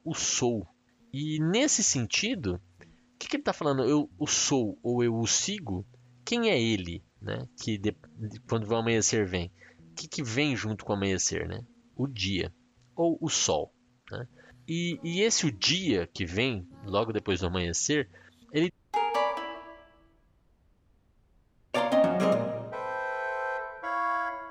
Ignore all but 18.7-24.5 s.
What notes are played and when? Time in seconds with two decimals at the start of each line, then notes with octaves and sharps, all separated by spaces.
18.94 G#4 A#4
19.14 C#5 D5 B5
19.37 E4
21.74 C#5 D5 F5 A5 A#5 C6
21.92 C4 C#4 D#5 C6
22.04 F#2 F3 F#3 C#4
22.20 G3 G#3 C4 A#4 B4 D#5
22.32 A#2
22.72 A4 B4 C5 E5 G5
23.83 E4 C#5 F5 B5 C#6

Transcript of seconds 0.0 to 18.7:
o sou. E nesse sentido, o que, que ele está falando? Eu o sou ou eu o sigo? Quem é ele, né? Que de, de, quando o amanhecer vem, o que, que vem junto com o amanhecer, né? O dia ou o sol, né? E, e esse o dia que vem logo depois do amanhecer, ele